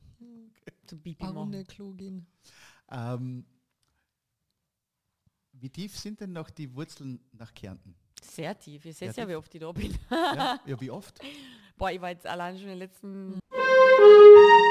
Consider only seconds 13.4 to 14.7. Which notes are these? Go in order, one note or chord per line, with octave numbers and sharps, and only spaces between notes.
C5
G#4
A#5